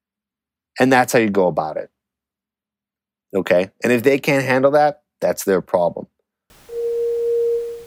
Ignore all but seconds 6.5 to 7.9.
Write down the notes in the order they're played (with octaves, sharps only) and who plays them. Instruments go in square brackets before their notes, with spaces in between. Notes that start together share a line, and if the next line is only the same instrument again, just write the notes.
[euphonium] A#4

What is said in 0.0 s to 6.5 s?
And that's how you go about it. Okay. And if they can't handle that, that's their problem.